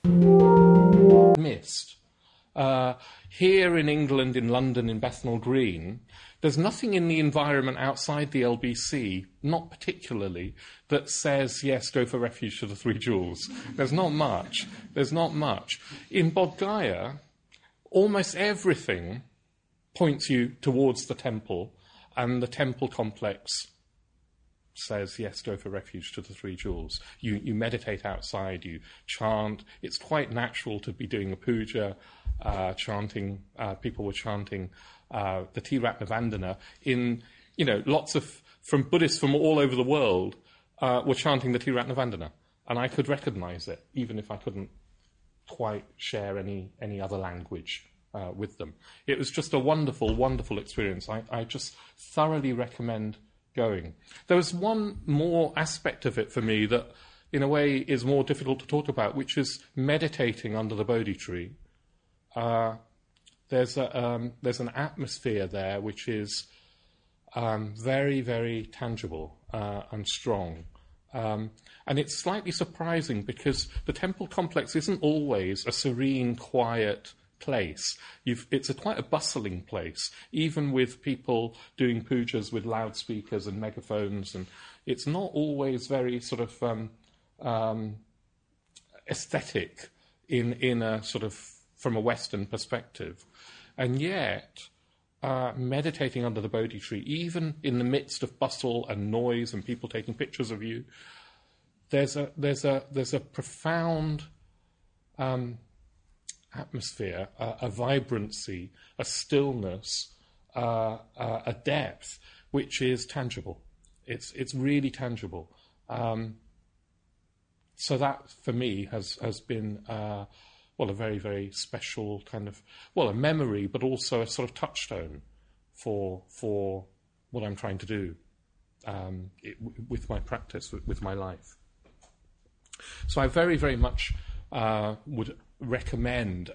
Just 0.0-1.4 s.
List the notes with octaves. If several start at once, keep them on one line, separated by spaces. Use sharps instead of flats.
F3
G4
A#4
F3
G3
G3
F4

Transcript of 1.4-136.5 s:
missed. Uh, here in England, in London, in Bethnal Green, there's nothing in the environment outside the LBC, not particularly, that says, yes, go for refuge to the Three Jewels. There's not much. There's not much. In Bodh Gaya, almost everything points you towards the temple, and the temple complex says, yes, go for refuge to the three jewels. You, you meditate outside, you chant. It's quite natural to be doing a puja, uh, chanting, uh, people were chanting uh, the Triratna Vandana in, you know, lots of, from Buddhists from all over the world uh, were chanting the Triratna Vandana. And I could recognize it, even if I couldn't quite share any, any other language uh, with them. It was just a wonderful, wonderful experience. I, I just thoroughly recommend going. There was one more aspect of it for me that, in a way, is more difficult to talk about, which is meditating under the Bodhi tree. Uh, there's, a, um, there's an atmosphere there which is um, very, very tangible uh, and strong. Um, and it's slightly surprising because the temple complex isn't always a serene, quiet, place. You've, it's a quite a bustling place, even with people doing pujas with loudspeakers and megaphones, and it's not always very sort of um, um, aesthetic in in a sort of from a Western perspective, and yet. Uh, meditating under the Bodhi tree, even in the midst of bustle and noise and people taking pictures of you, there's a there's a there's a profound um, atmosphere, a, vibrancy, a stillness, uh, uh, a depth which is tangible. It's it's really tangible. Um, so that for me has has been uh, well a very very special kind of well a memory, but also a sort of touchstone for for what I'm trying to do um, it, with my practice, with, with, my life. So I very very much uh, would recommend,